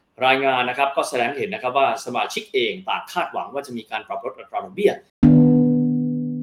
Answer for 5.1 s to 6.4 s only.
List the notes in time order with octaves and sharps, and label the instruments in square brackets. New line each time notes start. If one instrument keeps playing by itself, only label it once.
[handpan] D#3 B3 D4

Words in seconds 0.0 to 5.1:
รายงานนะครับก็แสดงเห็นนะครับว่าสมาชิกเองต่างคาดหวังว่าจะมีการปรับลดอัตราดอกเบี้ย